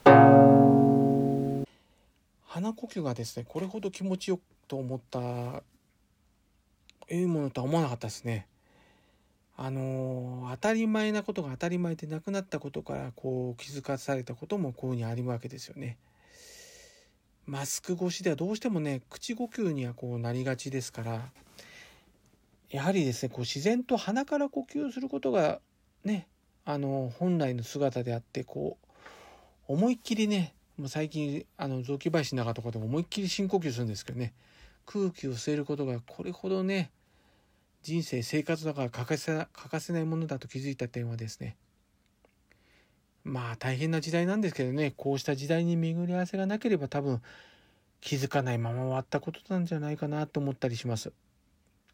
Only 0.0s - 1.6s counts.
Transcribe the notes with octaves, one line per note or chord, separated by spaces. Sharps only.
A#2 C#3 A#3 B3